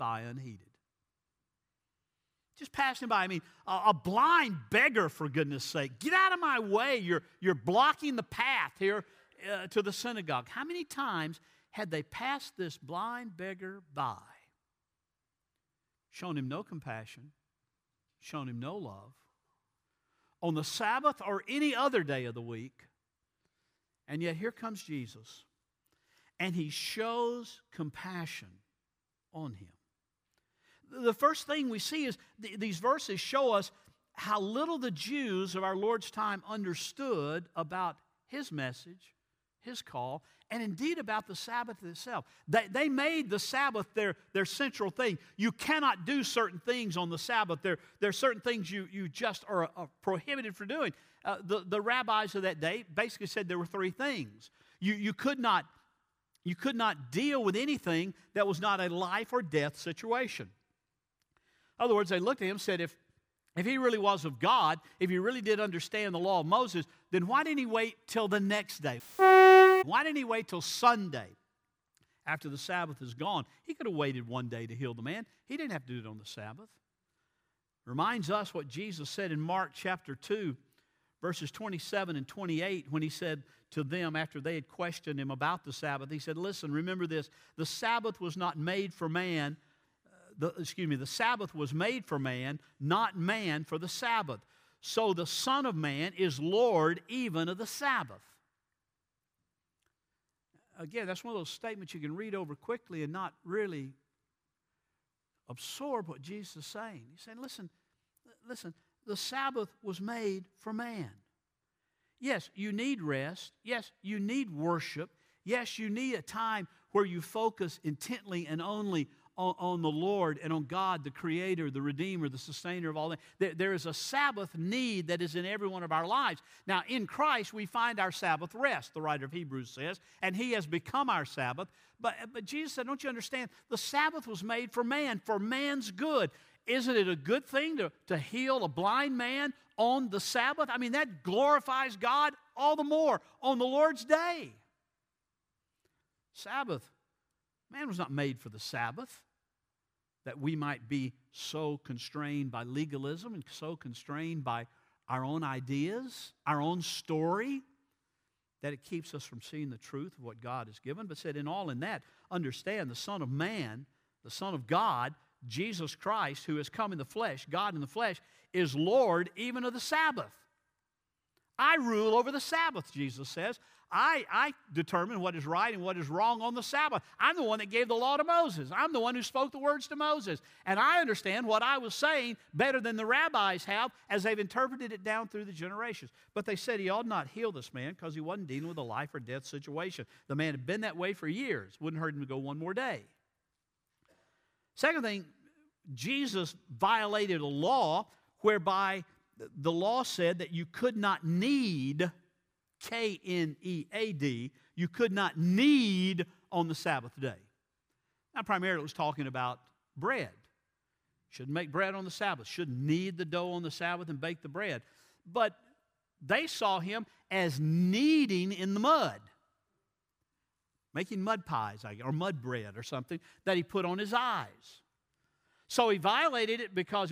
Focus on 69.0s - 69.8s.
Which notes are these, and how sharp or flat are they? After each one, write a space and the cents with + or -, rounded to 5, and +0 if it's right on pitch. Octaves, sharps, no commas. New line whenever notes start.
F#4 +35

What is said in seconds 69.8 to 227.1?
Why didn't he wait till Sunday after the Sabbath is gone? He could have waited one day to heal the man. He didn't have to do it on the Sabbath. Reminds us what Jesus said in Mark chapter 2, verses 27 and 28, when he said to them after they had questioned him about the Sabbath, he said, Listen, remember this the Sabbath was not made for man the, excuse me, the Sabbath was made for man, not man for the Sabbath. So the Son of Man is Lord even of the Sabbath. Again, that's one of those statements you can read over quickly and not really absorb what Jesus is saying. He's saying, listen, listen, the Sabbath was made for man. Yes, you need rest. Yes, you need worship. Yes, you need a time where you focus intently and only on, on, the Lord and on God, the Creator, the Redeemer, the Sustainer of all that. There, there is a Sabbath need that is in every one of our lives. Now, in Christ, we find our Sabbath rest, the writer of Hebrews says, and He has become our Sabbath. But, but Jesus said, Don't you understand? The Sabbath was made for man, for man's good. Isn't it a good thing to, to heal a blind man on the Sabbath? I mean, that glorifies God all the more on the Lord's day. Sabbath. Man was not made for the Sabbath that we might be so constrained by legalism and so constrained by our own ideas, our own story, that it keeps us from seeing the truth of what God has given. But said, in all in that, understand the Son of Man, the Son of God, Jesus Christ, who has come in the flesh, God in the flesh, is Lord even of the Sabbath. I rule over the Sabbath, Jesus says. I, I determine what is right and what is wrong on the Sabbath. I'm the one that gave the law to Moses. I'm the one who spoke the words to Moses. And I understand what I was saying better than the rabbis have as they've interpreted it down through the generations. But they said he ought not heal this man because he wasn't dealing with a life or death situation. The man had been that way for years. Wouldn't hurt him to go one more day. Second thing, Jesus violated a law whereby the law said that you could not knead, K N E A D, you could not knead on the Sabbath day. Now, primarily it was talking about bread. Shouldn't make bread on the Sabbath, shouldn't knead the dough on the Sabbath and bake the bread. But they saw him as kneading in the mud, making mud pies or mud bread or something that he put on his eyes. So he violated it because